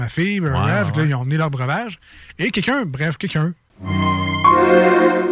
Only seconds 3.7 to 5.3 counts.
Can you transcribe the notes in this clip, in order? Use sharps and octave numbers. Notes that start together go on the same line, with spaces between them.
F#2 D#3 C6
F#3 A#3 D#4 F4 F#4 C5 C6 C#6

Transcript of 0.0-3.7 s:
ma fille. Ouais, bref, ouais, là, ils ont emmené leur breuvage. Et quelqu'un, bref, quelqu'un